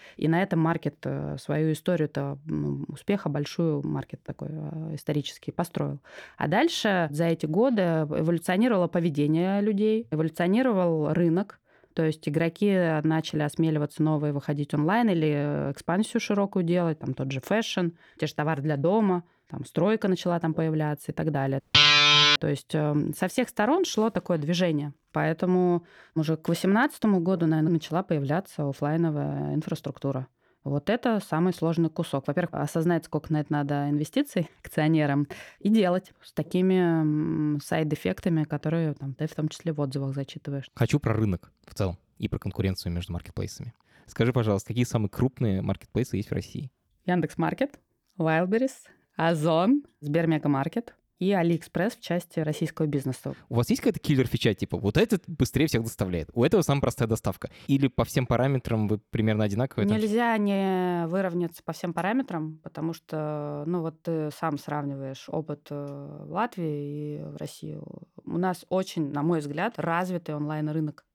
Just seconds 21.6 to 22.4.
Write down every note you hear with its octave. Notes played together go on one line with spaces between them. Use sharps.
D3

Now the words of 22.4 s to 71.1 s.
То есть эм, со всех сторон шло такое движение. Поэтому уже к 2018 году, наверное, начала появляться офлайновая инфраструктура. Вот это самый сложный кусок. Во-первых, осознать, сколько на это надо инвестиций акционерам, и делать с такими side -эффектами, которые там, ты в том числе в отзывах зачитываешь. Хочу про рынок в целом и про конкуренцию между маркетплейсами. Скажи, пожалуйста, какие самые крупные маркетплейсы есть в России? Яндекс Маркет, Wildberries, Озон, Сбермегамаркет, и Алиэкспресс в части российского бизнеса. У вас есть какая-то киллер-фича, типа вот этот быстрее всех доставляет, у этого самая простая доставка? Или по всем параметрам вы примерно одинаковые? Нельзя не выровняться по всем параметрам, потому что, ну вот ты сам сравниваешь опыт э, в Латвии и в России. У нас очень, на мой взгляд, развитый онлайн-рынок.